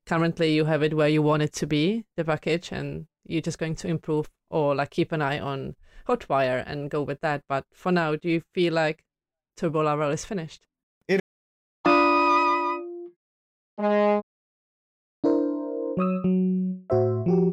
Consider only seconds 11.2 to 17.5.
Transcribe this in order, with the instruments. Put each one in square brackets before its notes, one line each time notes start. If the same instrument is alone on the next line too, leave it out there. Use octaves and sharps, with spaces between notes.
[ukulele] D4 [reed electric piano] F4 [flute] B5 [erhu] D#6
[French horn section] G#3
[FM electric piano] D4 E4 A#4 C5
F#3 C#5 D#6 E6
F#3
A2 F#4 C5 E5
F3 F#4 G4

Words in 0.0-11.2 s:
currently you have it where you want it to be, the package, and you're just going to improve or like keep an eye on Hotwire and go with that. But for now, do you feel like Turbo Laravel is finished? It